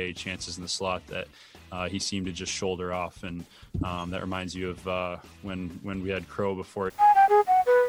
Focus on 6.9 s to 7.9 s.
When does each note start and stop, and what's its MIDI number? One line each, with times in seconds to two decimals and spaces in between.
6.99 7.14 80
7.15 7.28 79
7.29 7.41 68
7.47 7.61 78
7.66 7.82 71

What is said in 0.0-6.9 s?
A chances in the slot that uh, he seemed to just shoulder off, and um, that reminds you of uh, when when we had Crow before.